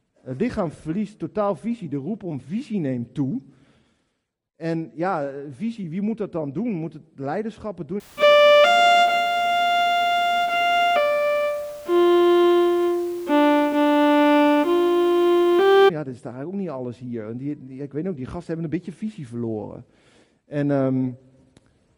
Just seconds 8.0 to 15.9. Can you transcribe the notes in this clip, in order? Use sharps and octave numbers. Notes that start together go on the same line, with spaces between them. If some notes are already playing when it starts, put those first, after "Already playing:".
D5
F5
F5
F5
D5
F4
D4
D4
F4
G4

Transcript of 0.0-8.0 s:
Het lichaam verliest totaal visie. De roep om visie neemt toe. En ja, visie, wie moet dat dan doen? Moet het leiderschap het doen?